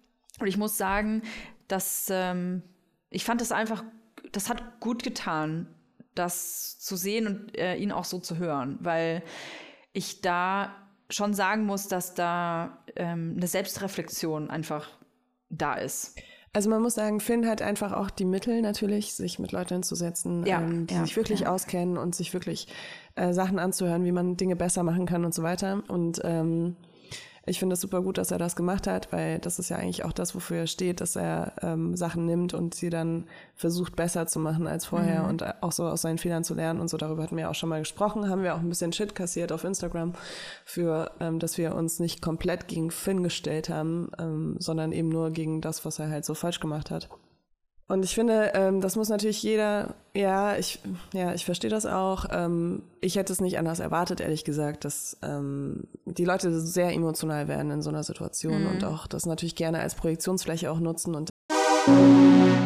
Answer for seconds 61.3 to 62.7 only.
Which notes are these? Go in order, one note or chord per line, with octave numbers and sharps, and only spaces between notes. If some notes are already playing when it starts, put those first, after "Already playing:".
D#4 G4 B4
B2 F#3 C#4